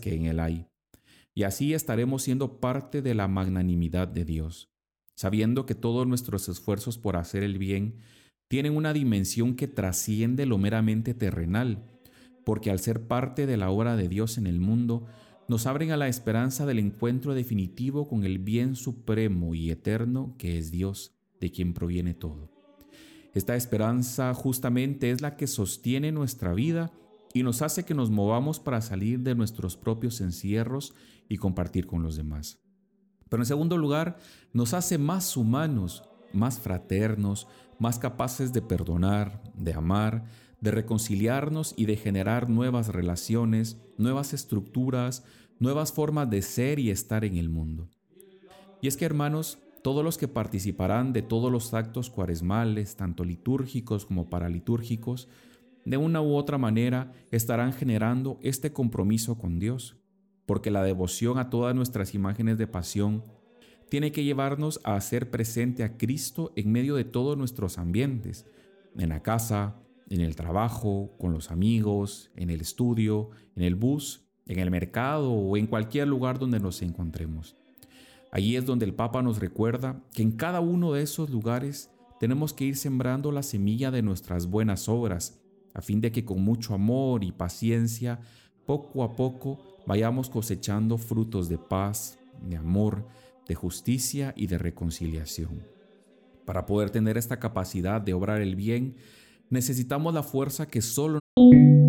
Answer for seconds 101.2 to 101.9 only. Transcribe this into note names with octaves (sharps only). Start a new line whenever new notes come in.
B3
D3